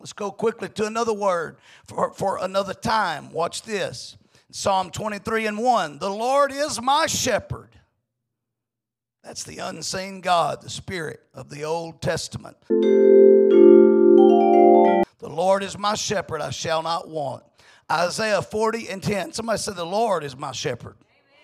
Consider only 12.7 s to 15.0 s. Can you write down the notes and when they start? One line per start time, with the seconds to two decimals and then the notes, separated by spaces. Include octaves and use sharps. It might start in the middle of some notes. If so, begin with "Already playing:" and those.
Already playing: A3 C4 F4 A4
12.83 G4 C5
13.51 A3 D4 F4
14.18 G5
14.29 F5
14.41 D5
14.53 C5 F5
14.74 A5
14.85 G3 F4 D5 G5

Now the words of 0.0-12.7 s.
Let's go quickly to another word for, for another time. Watch this. Psalm 23 and 1 The Lord is my shepherd. That's the unseen God, the Spirit of the Old Testament.